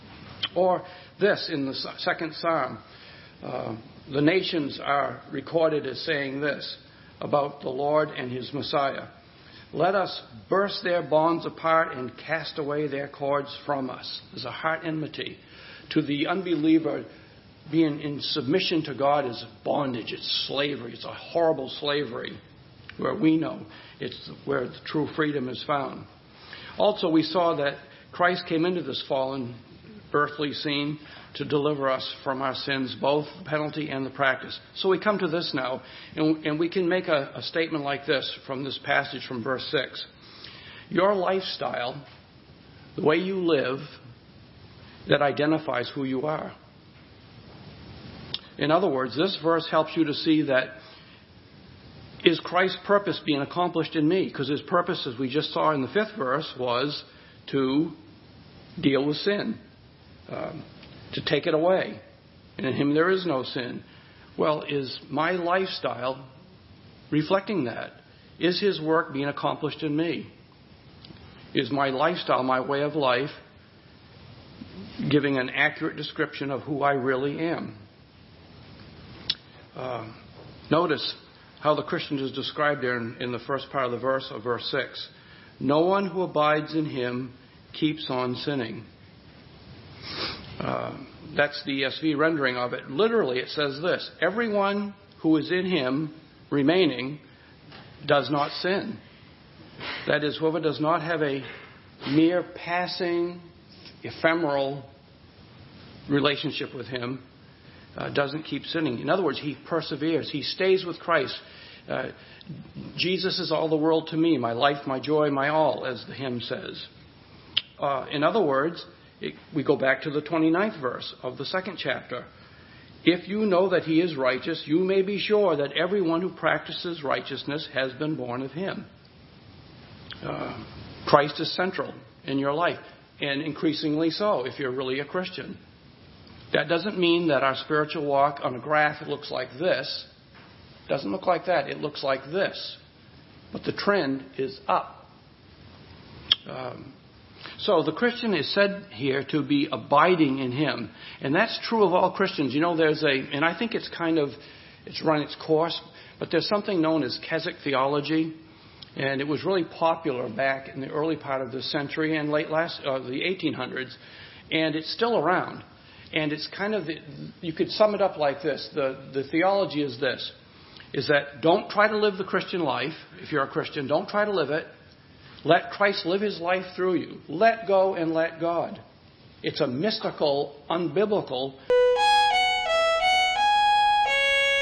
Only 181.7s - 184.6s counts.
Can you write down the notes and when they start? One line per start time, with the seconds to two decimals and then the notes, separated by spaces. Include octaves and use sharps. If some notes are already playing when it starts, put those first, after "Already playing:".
Already playing: B4
181.98 G#5
182.32 F#5
182.67 E5
183.02 F#5
183.37 G#5
184.07 C#5